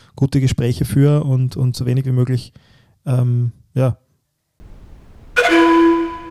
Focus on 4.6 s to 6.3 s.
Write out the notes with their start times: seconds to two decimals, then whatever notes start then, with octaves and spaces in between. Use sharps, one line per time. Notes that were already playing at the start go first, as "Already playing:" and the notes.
5.37 B4
5.43 F5
5.50 E4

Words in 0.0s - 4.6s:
gute Gespräche führe und, und so wenig wie möglich ähm, ja,